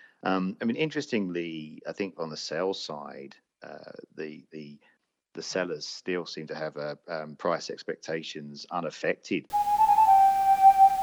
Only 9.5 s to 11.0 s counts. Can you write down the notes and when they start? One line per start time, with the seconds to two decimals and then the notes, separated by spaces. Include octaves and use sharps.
9.53 G#5
9.65 G#5
9.78 A5
9.87 G#5
9.97 A5
10.07 G5